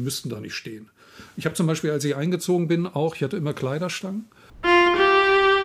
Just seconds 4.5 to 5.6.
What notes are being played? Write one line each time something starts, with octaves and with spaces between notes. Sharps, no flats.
F4
G4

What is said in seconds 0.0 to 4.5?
müssten da nicht stehen. Ich habe zum Beispiel, als ich eingezogen bin, auch, ich hatte immer Kleiderstangen,